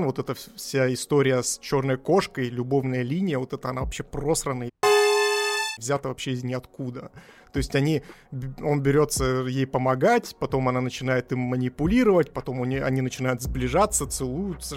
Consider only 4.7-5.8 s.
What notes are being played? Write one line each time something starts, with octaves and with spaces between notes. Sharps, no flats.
G#4 F#5 A5 C6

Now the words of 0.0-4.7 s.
Вот эта вся история с черной кошкой, любовная линия, вот это она вообще просрана и